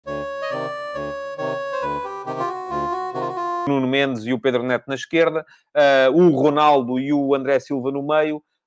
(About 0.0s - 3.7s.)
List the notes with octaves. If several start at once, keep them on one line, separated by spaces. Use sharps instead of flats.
D2 C#5
D#5
C3 D#3 D5
D2 C#5
C3 D#3 C#5
C5
D2 B4
G4
C3 D#3 G4
F4
F#4
D2 F4
F#4
C3 D#3 F#4
F4
F#4
F4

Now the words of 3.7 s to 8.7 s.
Nuno Mendes e o Pedro Neto na esquerda, uh, o Ronaldo e o André Silva no meio,